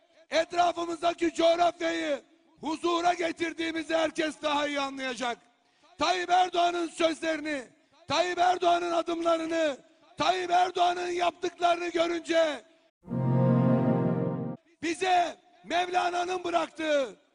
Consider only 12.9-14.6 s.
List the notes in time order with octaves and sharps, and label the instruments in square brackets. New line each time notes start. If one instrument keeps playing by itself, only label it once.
[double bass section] A2 C3 D#3 F3 A#3 C4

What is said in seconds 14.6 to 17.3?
bize Mevlana'nın bıraktığı,